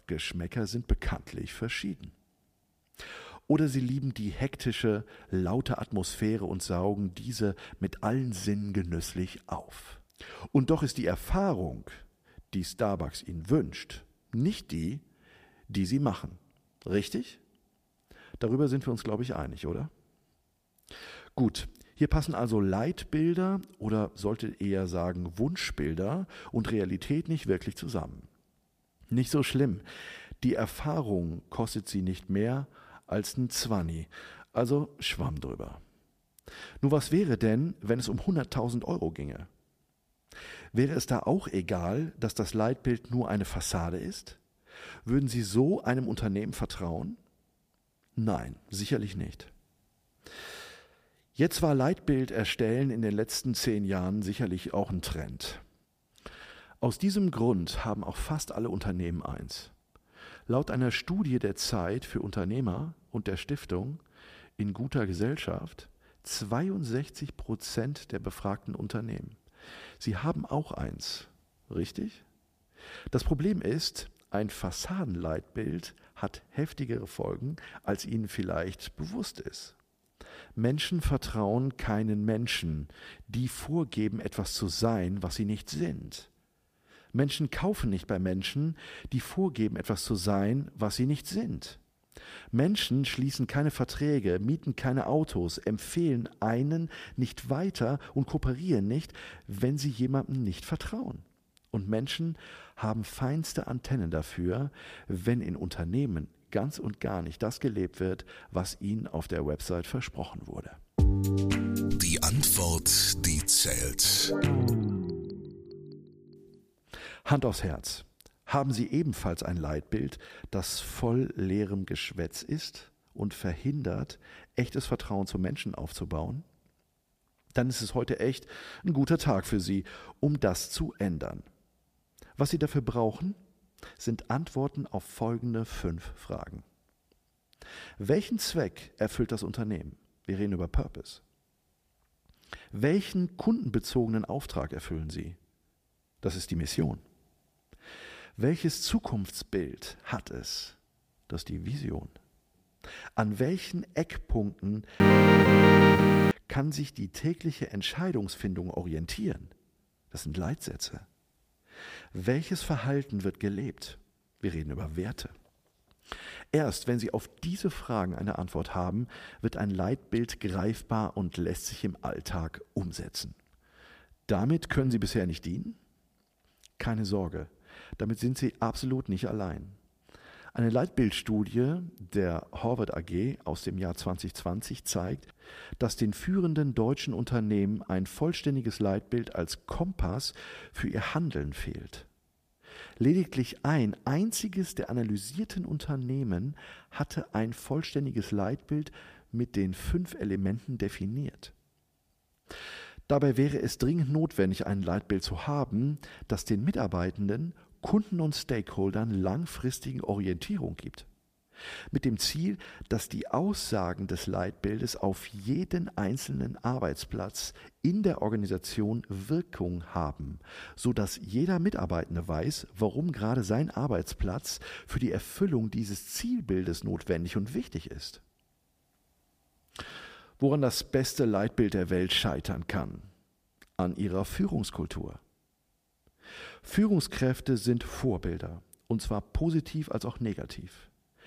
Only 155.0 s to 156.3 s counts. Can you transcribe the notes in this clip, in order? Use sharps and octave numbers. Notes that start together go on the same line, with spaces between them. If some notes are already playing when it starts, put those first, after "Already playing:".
Already playing: G2 D#3 G3 A#3
C5
A#4
A#4
G2 D#3 G3 A#3 C5
A#4
A#4
G2 D#3 G3 A#3